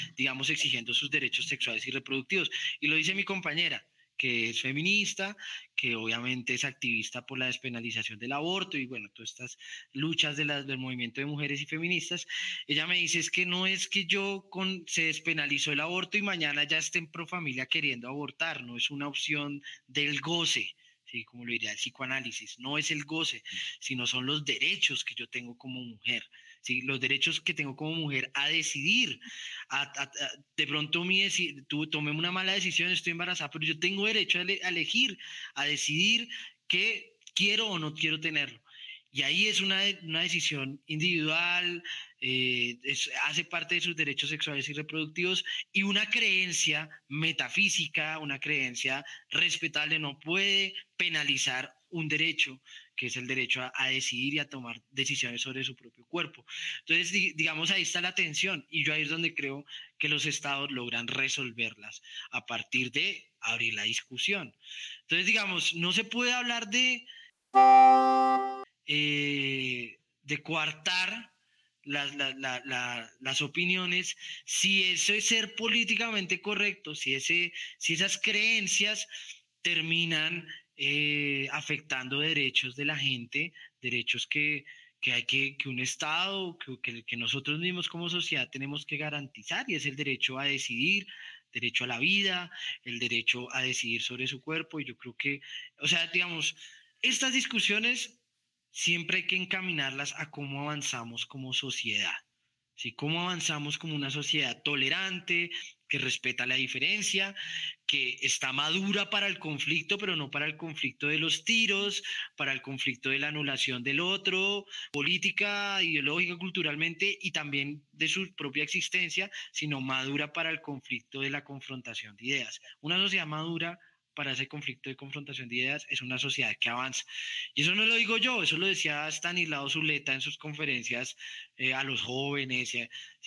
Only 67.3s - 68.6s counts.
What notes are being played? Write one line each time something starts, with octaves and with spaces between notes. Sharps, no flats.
C4 G4